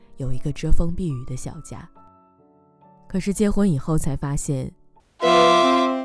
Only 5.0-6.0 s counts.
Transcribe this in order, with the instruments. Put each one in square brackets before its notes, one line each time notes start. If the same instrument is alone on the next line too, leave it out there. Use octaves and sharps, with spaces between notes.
[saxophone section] F3 B3 B4 [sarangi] F4 [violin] E5 D6
[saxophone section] C4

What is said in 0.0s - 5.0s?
有一个遮风避雨的小家。可是结婚以后才发现，